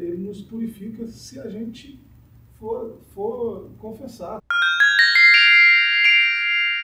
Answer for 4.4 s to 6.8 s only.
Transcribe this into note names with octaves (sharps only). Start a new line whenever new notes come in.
F6
G6
G#6
A#6
C7
D7 F7
D7 F7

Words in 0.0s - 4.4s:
Ele nos purifica se a gente for, for confessar,